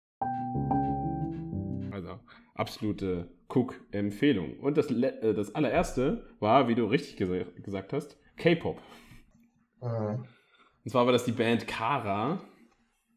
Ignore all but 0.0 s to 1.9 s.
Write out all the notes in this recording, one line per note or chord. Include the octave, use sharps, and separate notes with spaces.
B2 G5
B2
C#2
C#3 G5
C#2
E3
E3
E3
G2
C3